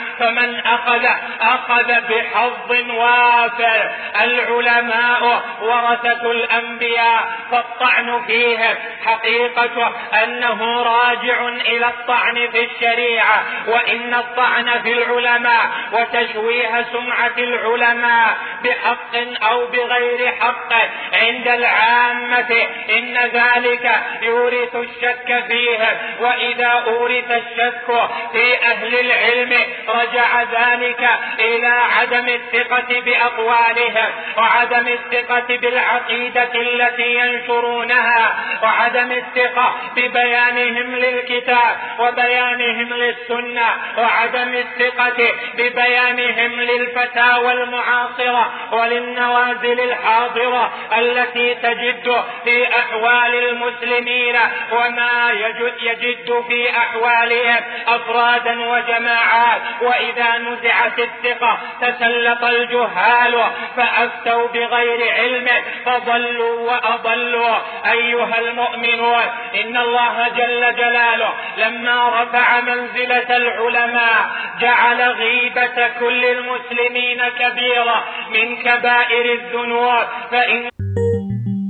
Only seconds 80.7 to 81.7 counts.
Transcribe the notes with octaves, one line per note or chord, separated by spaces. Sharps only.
G2
G3 A#4
G3
A#2
G3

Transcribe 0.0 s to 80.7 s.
فمن أخذ أخذ بحظ وافر. العلماء ورثة الأنبياء فالطعن فيهم حقيقة أنه راجع إلى الطعن في الشريعة. وإن الطعن في العلماء وتشويه سمعة العلماء بحق أو بغير حق. عند العامة إن ذلك ذلك يورث الشك فيه وإذا أورث الشك في أهل العلم رجع ذلك إلى عدم الثقة بأقوالهم وعدم الثقة بالعقيدة التي ينشرونها وعدم الثقة ببيانهم للكتاب وبيانهم للسنة وعدم الثقة ببيانهم للفتاوى المعاصرة وللنوازل الحاضرة التي تجد في أحوال المسلمين وما يجد, يجد في أحوالهم أفرادا وجماعات. وإذا نزعت الثقة تسلط الجهال فأفتوا بغير علم فضلوا وأضلوا. أيها المؤمنون إن الله جل جلاله لما رفع منزلة العلماء جعل غيبة كل المسلمين كبيرة من كبائر الذنوب. فإن